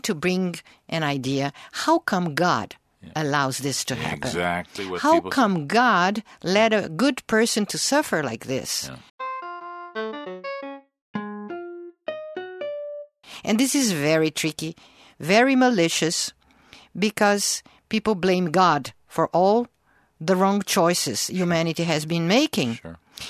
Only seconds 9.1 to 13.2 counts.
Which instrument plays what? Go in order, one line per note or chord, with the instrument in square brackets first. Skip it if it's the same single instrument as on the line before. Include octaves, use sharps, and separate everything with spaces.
[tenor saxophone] C5
F4
F4
A3
D4
F#3
C#5
C#4
[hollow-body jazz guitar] G#3
F4
D#5
F#4
D5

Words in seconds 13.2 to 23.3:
And this is very tricky, very malicious, because people blame God for all the wrong choices humanity has been making, Sure.